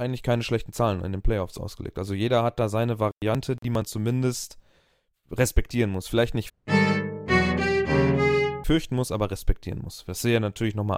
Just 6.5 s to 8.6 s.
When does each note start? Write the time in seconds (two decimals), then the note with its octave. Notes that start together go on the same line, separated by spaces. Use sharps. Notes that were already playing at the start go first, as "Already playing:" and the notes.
6.68 G#2 D#3 G3 A4
7.28 E2 B2 F#3 F#4
7.57 G4
7.87 D#2 C#3 F#3 G4
8.16 G#4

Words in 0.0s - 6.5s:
eigentlich keine schlechten Zahlen in den Playoffs ausgelegt. Also jeder hat da seine Variante, die man zumindest respektieren muss. Vielleicht nicht